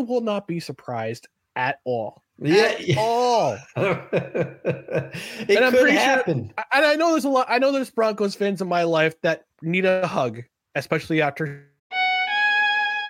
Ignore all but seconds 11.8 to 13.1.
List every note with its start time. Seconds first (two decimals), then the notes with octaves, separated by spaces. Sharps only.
11.93 F#5
12.30 G#5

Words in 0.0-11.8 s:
will not be surprised at all. yeah. At all. it And I'm could pretty sure- happen. I- and I know there's a lot. I know there's Broncos fans in my life that need a hug, especially after